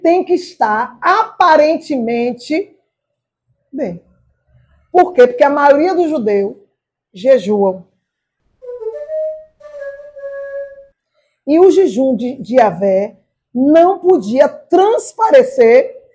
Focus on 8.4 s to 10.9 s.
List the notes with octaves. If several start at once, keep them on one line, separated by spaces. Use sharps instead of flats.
C5
B4
A4
D5
D#5
D5
D5
C#5
D5
C#5